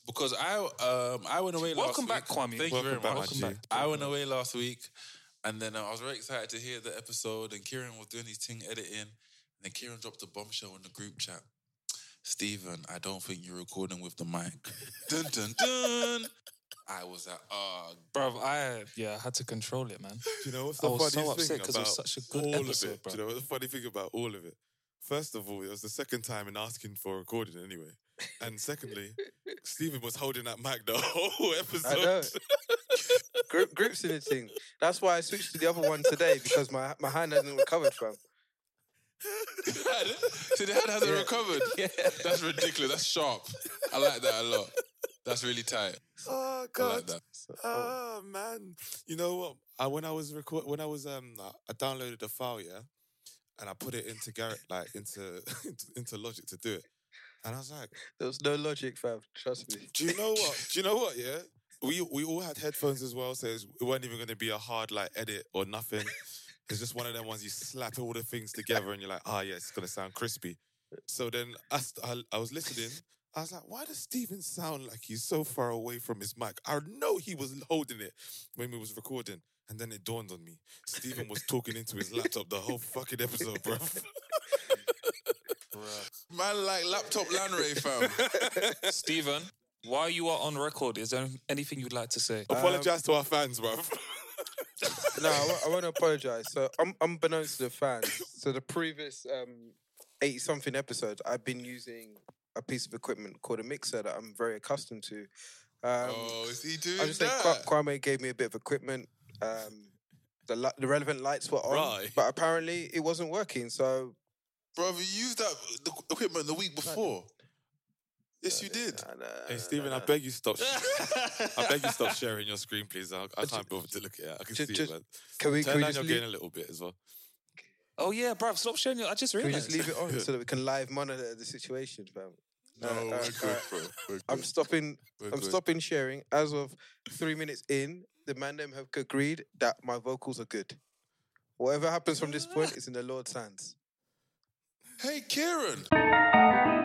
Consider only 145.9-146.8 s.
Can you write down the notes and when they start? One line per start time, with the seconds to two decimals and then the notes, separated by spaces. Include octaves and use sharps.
145.92 D#4 A4
146.13 F5 A#5
146.33 A3 D#5 F#5 A#5 D#6
146.51 B3 G4
146.66 D#4 E4 D#5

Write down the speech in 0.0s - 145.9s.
Because I um I went away Welcome last back, week. Kwame. Thank Welcome you very back, much. my G. I went away last week, and then I was very excited to hear the episode. And Kieran was doing his thing editing, and then Kieran dropped a bombshell in the group chat. Stephen, I don't think you're recording with the mic. dun dun dun. I was like, oh, Bro, I yeah, I had to control it, man. Do you know what's I the was so funniest upset thing 'cause it about was such a good all episode, of it? bro. Do you know what the funny thing about all of it? First of all, it was the second time in asking for a recording anyway. And secondly, Stephen was holding that mic the whole episode. I know. Group, groups in the thing. That's why I switched to the other one today because my my hand hasn't recovered from. so the hand hasn't Yeah. recovered. That's ridiculous. That's sharp. I like that a lot. That's really tight. Oh I like God. that. Oh man. You know what? I when I was record when I was um I downloaded the file, yeah, and I put it into Garrett like into into, into Logic to do it. And I was like, There was no logic, fam. Trust me. do you know what? Do you know what? Yeah, we we all had headphones as well, so it wasn't even going to be a hard like edit or nothing. It's just one of them ones you slap all the things together and you're like, ah, yeah, it's gonna sound crispy. So then I, st- I, I was listening. I was like, why does Steven sound like he's so far away from his mic? I know he was holding it when we was recording. And then it dawned on me. Steven was talking into his laptop the whole fucking episode, bro. Man, like laptop Lanray, fam. Stephen, while you are on record, is there anything you'd like to say? Apologize to our fans, bro. no, I, want to apologize. So, um, unbeknownst to the fans, so the previous um, eighty something episodes, I've been using a piece of equipment called a mixer that I'm very accustomed to. Um, oh, is he doing I just think that? Kwa- Kwame gave me a bit of equipment. Um, the li- the relevant lights were on, Right. but apparently it wasn't working. So, brother, you used that the equipment the week before. Yes, you did. hey, Steven, I beg you stop. I beg you stop sharing your screen, please. I, I can't bother to look at it. I can Ju- see just- it, man. can we Turn can we down just your leave, gain a little bit as well. Oh yeah, bruv, stop sharing your I just can we realized. just leave it on so that we can live monitor the situation, fam? No, Uh, we're good, bro. We're good. I'm stopping. We're I'm good. stopping sharing. As of three minutes in, the man them have agreed that my vocals are good. Whatever happens from this point is in the Lord's hands. Hey, Kieran.